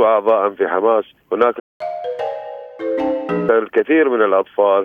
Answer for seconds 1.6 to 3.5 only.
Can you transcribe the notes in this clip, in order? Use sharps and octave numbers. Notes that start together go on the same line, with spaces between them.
D#5 F5
B4
A#4 C#5 D#5 G5 G#5
E4 A4 C5
C#4 D#4 C5 E5 G5 A5
F3 A#3 D4 G#4 B4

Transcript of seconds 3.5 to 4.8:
الكثير من الأطفال،